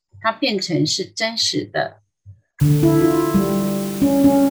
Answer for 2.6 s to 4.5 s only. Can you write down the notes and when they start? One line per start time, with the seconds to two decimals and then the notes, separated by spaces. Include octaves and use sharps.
2.61 D3
2.83 E4
3.01 F4
3.34 G3
4.02 C#4
4.24 C#4